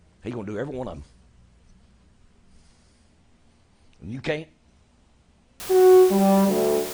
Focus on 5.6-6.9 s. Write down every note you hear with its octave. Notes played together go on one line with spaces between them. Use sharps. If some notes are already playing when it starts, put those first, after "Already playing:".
F#4
G3
D2